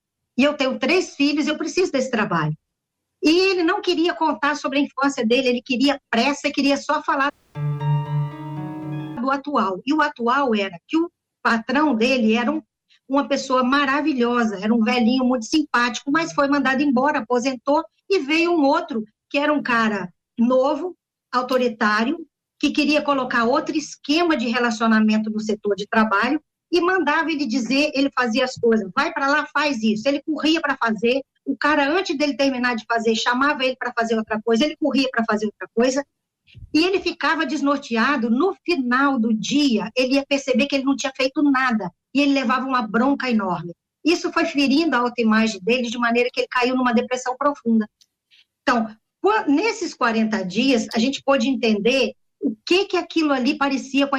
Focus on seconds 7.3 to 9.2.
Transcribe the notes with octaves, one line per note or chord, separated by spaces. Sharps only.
D3 A5
D3 A#5
D3 B5
D#4
F#3
D3
G#5
A5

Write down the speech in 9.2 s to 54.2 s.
do atual. E o atual era que o patrão dele era um uma pessoa maravilhosa, era um velhinho muito simpático, mas foi mandado embora, aposentou, e veio um outro, que era um cara novo, autoritário, que queria colocar outro esquema de relacionamento no setor de trabalho, e mandava ele dizer, ele fazia as coisas, vai para lá, faz isso. Ele corria para fazer, o cara, antes dele terminar de fazer, chamava ele para fazer outra coisa, ele corria para fazer outra coisa, e ele ficava desnorteado. No final do dia, ele ia perceber que ele não tinha feito nada e ele levava uma bronca enorme. Isso foi ferindo a autoimagem dele de maneira que ele caiu numa depressão profunda. Então, nesses 40 dias, a gente pôde entender o que que aquilo ali parecia com a